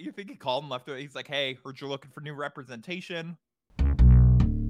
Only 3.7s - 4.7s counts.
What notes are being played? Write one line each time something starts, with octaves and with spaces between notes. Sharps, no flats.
C#2
B1
D1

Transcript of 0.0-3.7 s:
You think he called and left it? He's like, "Hey, heard you're looking for new representation."